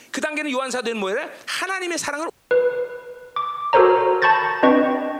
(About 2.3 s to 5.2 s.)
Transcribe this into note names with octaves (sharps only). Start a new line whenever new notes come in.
B4
D6
F#4 A4 A#4 C5 C#5 A#5
A5 B5 C#6 G6 A6 A#6
C4 D4 B4 D#5 G5 C#6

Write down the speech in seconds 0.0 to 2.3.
그 단계는 요한 사도는 뭐예요? 하나님의 사랑을